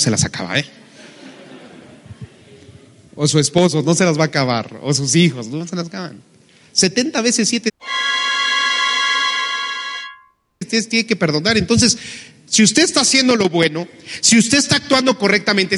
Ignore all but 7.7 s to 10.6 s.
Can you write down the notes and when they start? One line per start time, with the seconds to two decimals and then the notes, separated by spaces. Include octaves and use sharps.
7.85 C6 C#6 F6 G#6 B6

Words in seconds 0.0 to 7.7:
se las acaba, ¿eh? O su esposo no se las va a acabar. O sus hijos no se las acaban. 70 veces 7